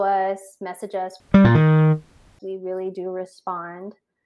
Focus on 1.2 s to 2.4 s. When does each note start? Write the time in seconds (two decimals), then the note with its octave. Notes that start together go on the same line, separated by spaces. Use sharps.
1.34 G3
1.44 A#2
1.55 D#3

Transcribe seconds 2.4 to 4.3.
We really do respond.